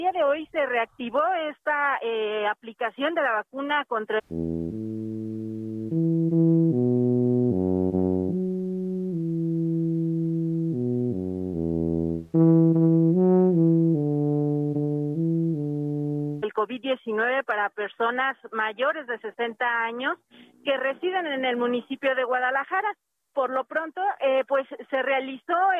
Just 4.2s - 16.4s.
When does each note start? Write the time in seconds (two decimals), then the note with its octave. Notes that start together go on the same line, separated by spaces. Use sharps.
4.31 E2
4.71 A2
5.91 E3
6.31 E3
6.72 B2
7.52 F#2
7.92 F#2
8.32 F#3
9.13 E3
10.73 B2
11.13 F#2
11.53 E2
12.34 E3
12.75 E3
13.14 F#3
13.55 E3
13.95 D3
14.75 D3
15.15 E3
15.55 D3